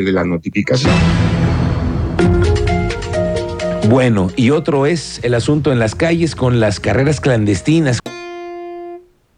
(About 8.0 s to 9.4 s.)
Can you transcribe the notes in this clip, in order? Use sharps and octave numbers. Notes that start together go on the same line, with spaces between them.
F4